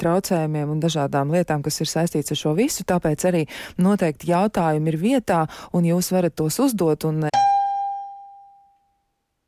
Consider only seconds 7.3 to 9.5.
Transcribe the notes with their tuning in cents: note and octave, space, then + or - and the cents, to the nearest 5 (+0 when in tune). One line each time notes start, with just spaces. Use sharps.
G5 +30